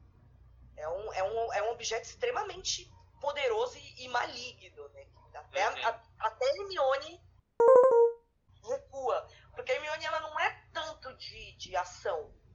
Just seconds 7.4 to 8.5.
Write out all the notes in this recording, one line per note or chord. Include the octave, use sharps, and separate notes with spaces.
A#4
C5
B4
C5
A#4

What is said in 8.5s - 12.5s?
recua. Porque a Hermione, ela não é tanto de, de ação.